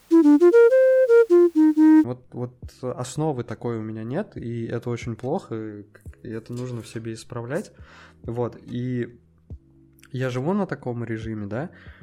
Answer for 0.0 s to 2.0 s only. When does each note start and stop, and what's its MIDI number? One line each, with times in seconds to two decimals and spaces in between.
0.11 0.23 64
0.23 0.35 62
0.40 0.49 65
0.53 0.67 70
0.71 1.04 72
1.08 1.21 70
1.30 1.46 65
1.55 1.70 63
1.76 1.99 63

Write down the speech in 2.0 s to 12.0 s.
Вот, вот основы такой у меня нет, и это очень плохо, и, и это нужно в себе исправлять. Вот, и я живу на таком режиме, да,